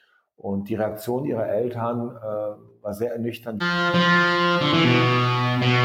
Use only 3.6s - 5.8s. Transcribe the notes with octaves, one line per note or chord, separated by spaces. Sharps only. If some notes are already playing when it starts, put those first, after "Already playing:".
Already playing: F3
F3
D3
E3
B2
B2